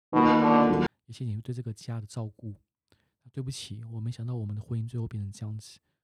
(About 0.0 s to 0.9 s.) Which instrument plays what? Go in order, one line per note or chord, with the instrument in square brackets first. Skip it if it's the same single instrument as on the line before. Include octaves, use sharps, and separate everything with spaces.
[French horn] B2 [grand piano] D#3 A#3 F4
[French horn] D3
[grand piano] D#3 F#3 A#3 D#4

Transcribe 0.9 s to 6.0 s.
也谢谢你对这个家的照顾。对不起，我没想到我们的婚姻最后变成这样子，